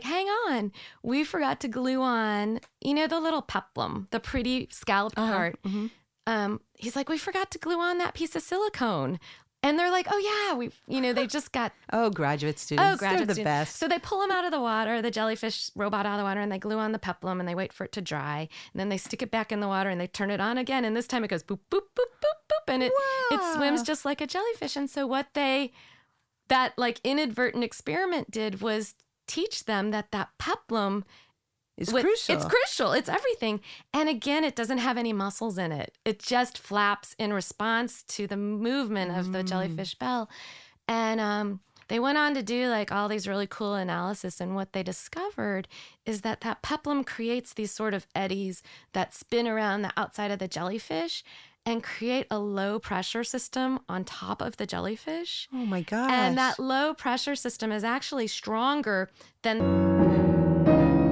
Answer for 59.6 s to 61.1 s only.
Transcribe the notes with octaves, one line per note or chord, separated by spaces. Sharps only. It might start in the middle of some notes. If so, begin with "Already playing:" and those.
Already playing: F#2 E3 C#4 C#5
E2 D#3 F#3
C#2 C#3 E3 D#4 D#5